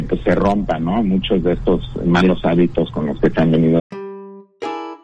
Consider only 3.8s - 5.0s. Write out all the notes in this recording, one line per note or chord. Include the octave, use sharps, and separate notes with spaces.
G3
D4 E4 G#4 A#4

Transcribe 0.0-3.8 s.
pues se rompan ¿no? muchos de estos malos hábitos con los que se han venido